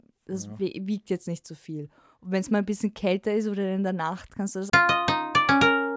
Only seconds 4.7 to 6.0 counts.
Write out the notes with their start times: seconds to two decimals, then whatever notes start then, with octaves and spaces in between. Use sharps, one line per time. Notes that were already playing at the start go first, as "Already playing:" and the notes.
4.73 F4
4.89 D#5
5.08 D#4
5.35 D5
5.49 C#4
5.61 A#4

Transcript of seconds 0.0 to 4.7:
das wi- wiegt jetzt nicht so viel. Und wenn es mal ein bisschen kälter ist oder in der Nacht, kannst du das